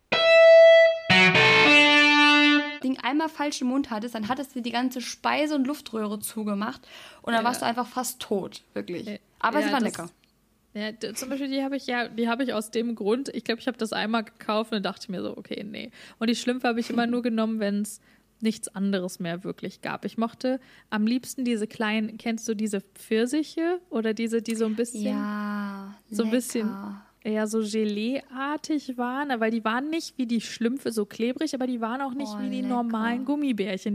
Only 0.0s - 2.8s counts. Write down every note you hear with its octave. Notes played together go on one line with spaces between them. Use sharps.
E5
F#3
D#4 A4
D4